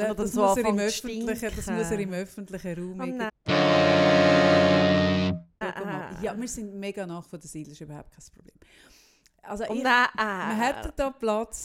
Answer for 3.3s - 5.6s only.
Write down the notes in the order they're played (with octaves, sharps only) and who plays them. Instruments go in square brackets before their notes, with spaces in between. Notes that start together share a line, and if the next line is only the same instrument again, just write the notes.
[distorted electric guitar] F#2 [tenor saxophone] D3 [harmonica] F3 C#4 [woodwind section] D#5